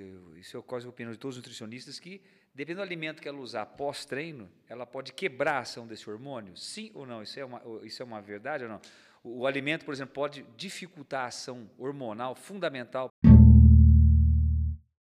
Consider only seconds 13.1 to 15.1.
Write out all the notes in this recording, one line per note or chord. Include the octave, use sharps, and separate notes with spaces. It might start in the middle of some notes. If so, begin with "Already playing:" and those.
D#2 A#2 G#3 A3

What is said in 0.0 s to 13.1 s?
eu- isso é quase a opinião de todos os nutricionistas, que dependendo do alimento que ela usar pós-treino, ela pode quebrar a ação desse hormônio? Sim ou não? Isso é uma, isso é uma verdade ou não? O, o alimento, por exemplo, pode dificultar a ação hormonal fundamental